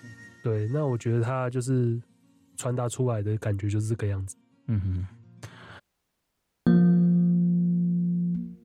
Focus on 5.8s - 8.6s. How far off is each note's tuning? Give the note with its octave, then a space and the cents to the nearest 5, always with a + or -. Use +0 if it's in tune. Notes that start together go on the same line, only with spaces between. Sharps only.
F3 +0 A#3 +0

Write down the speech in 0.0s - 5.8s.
对，那我觉得他就是传达出来的感觉就是这个样子。嗯哼，